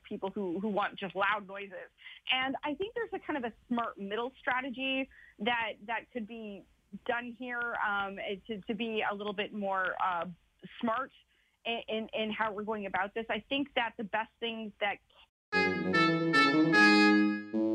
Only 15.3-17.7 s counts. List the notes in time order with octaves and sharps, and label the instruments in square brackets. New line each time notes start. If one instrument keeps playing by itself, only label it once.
[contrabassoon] F#2 [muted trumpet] G#4
[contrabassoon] F#2
E2
F#2
[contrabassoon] E3 [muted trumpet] A4
[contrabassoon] E3
E3
[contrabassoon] C#3 [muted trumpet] A4
[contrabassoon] C#3
D#3
E3
[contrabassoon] G#2 [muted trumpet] G#4
[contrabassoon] A2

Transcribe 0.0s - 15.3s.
people who who want just loud noises. And I think there's a kind of a smart middle strategy that that could be done here um, to, to be a little bit more uh, smart in, in, in how we're going about this. I think that the best things that,